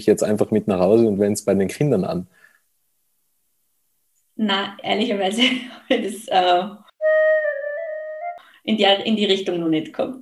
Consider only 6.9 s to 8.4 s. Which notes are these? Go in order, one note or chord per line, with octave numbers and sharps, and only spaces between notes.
D#5
D5
C#5
D5
E5
D#5
F5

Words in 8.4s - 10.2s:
in, die, in die Richtung noch nicht kommt.